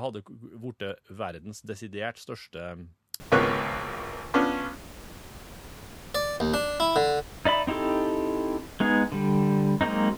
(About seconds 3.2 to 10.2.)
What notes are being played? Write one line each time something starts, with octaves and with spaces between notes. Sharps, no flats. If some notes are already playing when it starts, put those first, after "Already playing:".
G#1 C#2 A#3 B3 C#5 F#6
B3 C#4 D4 F4
D5
D#2
D4
E4
D3
D#4 D5 E5 B5
C4 D#4 E4 G4 A4
G#3 B3 D#4 G#4
D3 G3
F#3 G#3 A#3 C4 D#4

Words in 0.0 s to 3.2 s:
hadde blitt verdens desidert største